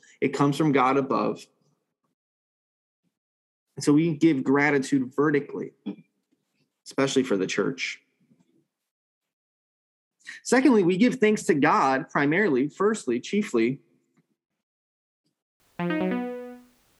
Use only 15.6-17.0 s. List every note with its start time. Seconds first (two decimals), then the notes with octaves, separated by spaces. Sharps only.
15.79 F3
15.90 D#4
16.01 F#3
16.11 B3